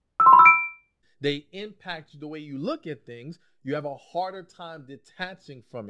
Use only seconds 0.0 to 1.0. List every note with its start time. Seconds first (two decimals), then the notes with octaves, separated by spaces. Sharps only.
0.20 E6
0.26 C6
0.33 B5
0.39 E6
0.46 D7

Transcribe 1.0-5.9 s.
they impact the way you look at things, you have a harder time detaching from